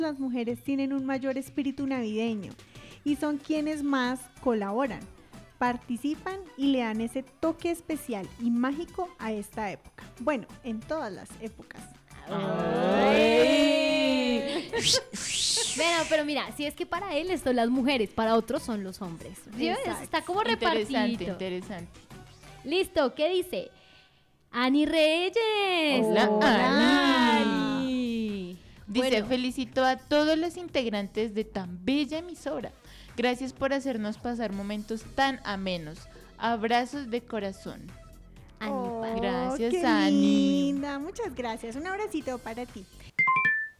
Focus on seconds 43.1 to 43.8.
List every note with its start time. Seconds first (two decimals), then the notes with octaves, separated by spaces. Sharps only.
43.19 C7
43.27 C6
43.36 D7
43.45 A6